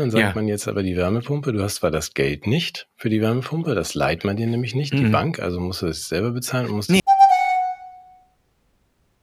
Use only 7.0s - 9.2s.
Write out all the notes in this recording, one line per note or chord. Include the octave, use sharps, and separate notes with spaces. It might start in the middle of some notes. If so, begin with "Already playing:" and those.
G5
G5
F#5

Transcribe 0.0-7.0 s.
Dann sagt Ja. man jetzt aber die Wärmepumpe, du hast zwar das Geld nicht für die Wärmepumpe, das leiht man dir nämlich nicht, die Mhm. Bank, also musst du es selber bezahlen und musst Nee.